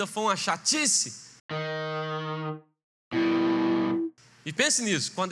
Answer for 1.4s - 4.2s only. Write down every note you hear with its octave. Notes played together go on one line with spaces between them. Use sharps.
D#3
B2 G3 E4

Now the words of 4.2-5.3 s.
e pense nisso, quando